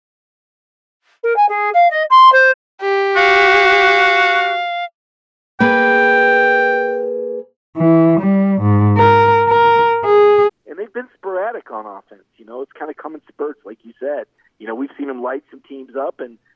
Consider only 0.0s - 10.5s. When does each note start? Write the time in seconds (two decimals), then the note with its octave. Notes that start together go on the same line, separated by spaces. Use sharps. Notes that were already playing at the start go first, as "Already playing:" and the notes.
1.23 A#4
1.36 G#5
1.48 G#4
1.73 F5
1.90 D#5
2.10 C6
2.32 C5
2.82 G4
3.16 F#4 F5
5.60 A#3 G#4 B4 G5
7.77 E3
8.20 G3
8.62 G#2
8.97 A#4
9.49 A#4
10.05 G#4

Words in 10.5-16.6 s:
and they've been sporadic on offense. You know, it's kind of come in spurts, like you said. You know, we've seen them light some teams up, and